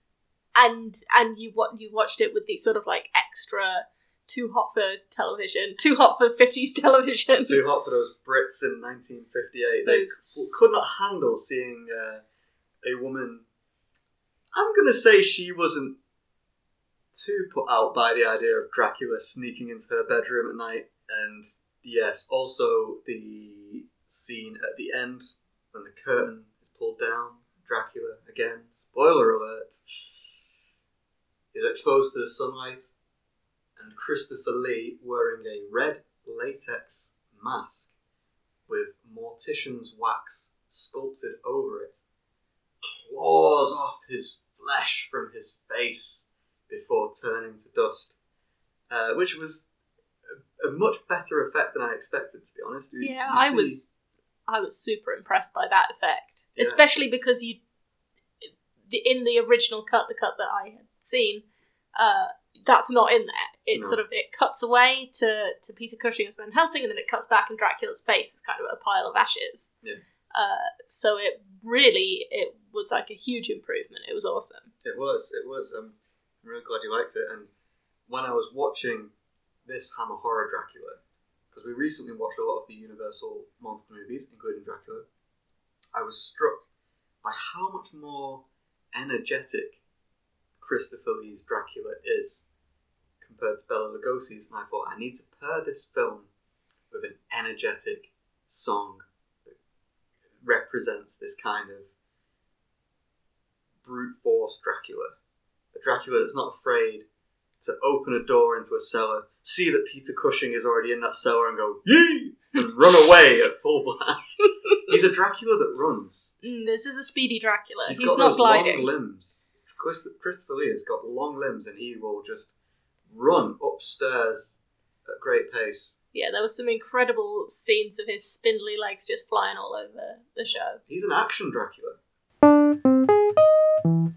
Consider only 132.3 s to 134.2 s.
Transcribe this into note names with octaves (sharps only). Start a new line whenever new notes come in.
D4
C4
G#4
D#5
E3